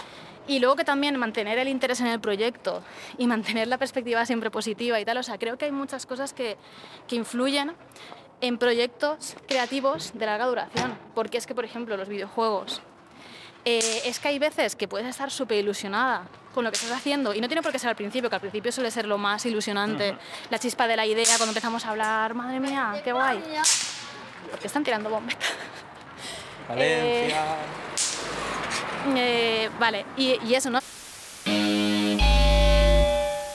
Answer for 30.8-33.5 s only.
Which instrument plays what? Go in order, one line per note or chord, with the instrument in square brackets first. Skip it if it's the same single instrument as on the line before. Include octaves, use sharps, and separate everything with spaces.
[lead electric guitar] G#3 D#4
[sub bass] G#1 [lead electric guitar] D5 G#5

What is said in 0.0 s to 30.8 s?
Y luego que también mantener el interés en el proyecto y mantener la perspectiva siempre positiva y tal, o sea, creo que hay muchas cosas que, que influyen en proyectos creativos de larga duración, porque es que, por ejemplo, los videojuegos, eh, es que hay veces que puedes estar súper ilusionada con lo que estás haciendo y no tiene por qué ser al principio, que al principio suele ser lo más ilusionante, la chispa de la idea cuando empezamos a hablar, madre mía, qué guay. Porque están tirando bombetas. Valencia. Eh, vale, y, y eso, ¿no?